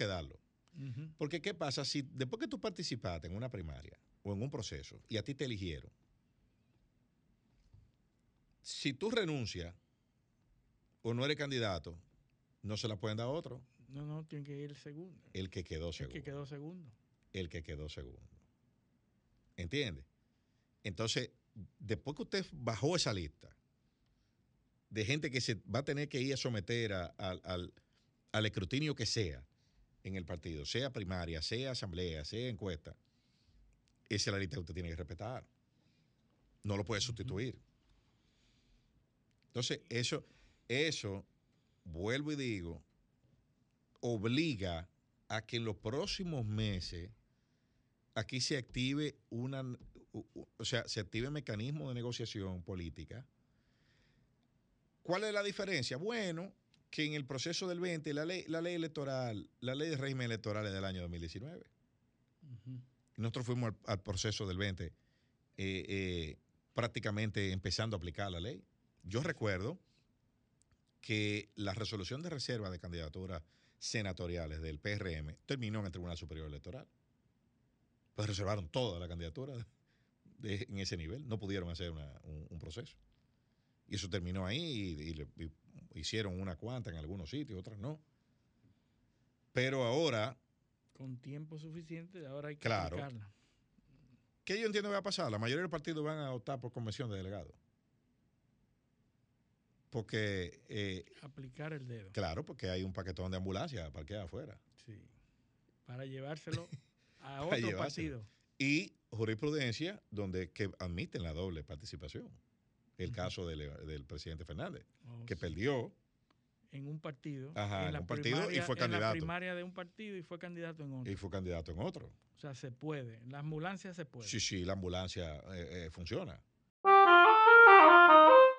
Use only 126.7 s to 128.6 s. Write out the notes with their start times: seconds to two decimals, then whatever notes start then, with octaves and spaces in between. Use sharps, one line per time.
126.86 G4
127.06 F4
127.25 A4
127.47 A#4
127.67 G4
127.80 D#4
127.88 F4
128.08 D#4
128.28 C5